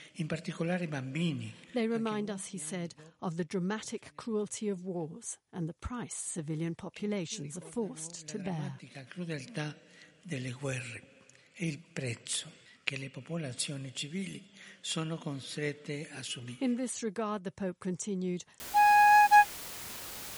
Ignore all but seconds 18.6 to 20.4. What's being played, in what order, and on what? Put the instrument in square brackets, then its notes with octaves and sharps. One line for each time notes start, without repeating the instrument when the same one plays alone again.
[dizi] G#5
G#5